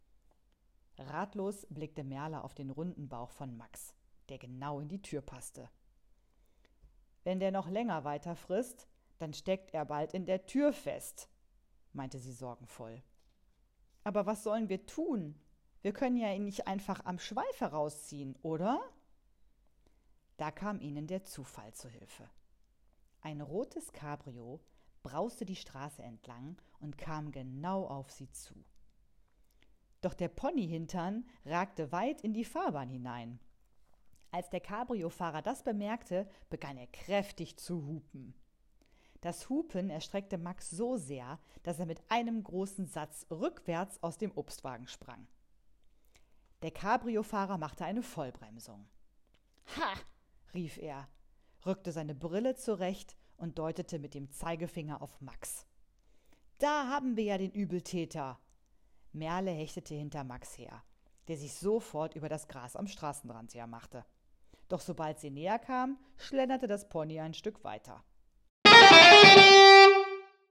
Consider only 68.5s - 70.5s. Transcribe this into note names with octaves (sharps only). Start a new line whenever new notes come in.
G#4
A#4
G4
E4
F4
G#4
G4
G4